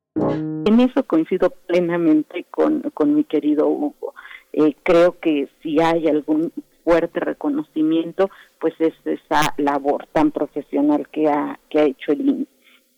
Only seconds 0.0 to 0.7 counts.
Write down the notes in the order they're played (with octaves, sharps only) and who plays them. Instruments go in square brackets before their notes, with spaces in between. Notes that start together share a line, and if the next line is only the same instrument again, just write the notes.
[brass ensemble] B1 B2 G#3 C#4 G#4 [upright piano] D#3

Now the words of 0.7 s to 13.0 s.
en eso coincido plenamente con, con mi querido Hugo. Eh, creo que si hay algún fuerte reconocimiento, pues es esa labor tan profesional que ha, que ha hecho el INE.